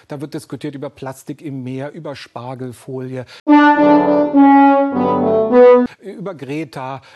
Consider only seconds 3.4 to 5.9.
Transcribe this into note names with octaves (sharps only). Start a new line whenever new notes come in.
D4
E2 D3 F#3 D4
D4
C#4
G2 D3 F#3 B3
A3
B3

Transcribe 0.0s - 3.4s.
Da wird diskutiert über Plastik im Meer, über Spargelfolie,